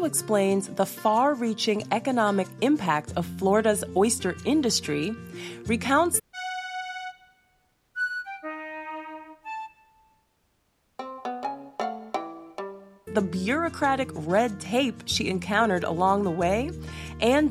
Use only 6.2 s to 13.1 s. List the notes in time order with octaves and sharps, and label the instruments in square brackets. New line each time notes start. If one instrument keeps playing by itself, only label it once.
[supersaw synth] F#5
[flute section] F#6
G5
D#4
A5
[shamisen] C4
B3
C#3 G#5
A3 F5 F#5
E3 G5
G3